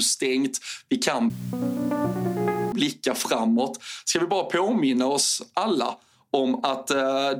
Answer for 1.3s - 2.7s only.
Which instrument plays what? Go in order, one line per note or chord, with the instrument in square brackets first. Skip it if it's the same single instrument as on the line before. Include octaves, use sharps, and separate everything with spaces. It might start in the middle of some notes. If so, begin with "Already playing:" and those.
Already playing: [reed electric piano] B2 F#3
B3
C#4
D4
D4
B2 F4
F#3
F#4
F4
G#4
G#4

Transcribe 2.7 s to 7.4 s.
blicka framåt. Ska vi bara påminna oss alla om att uh,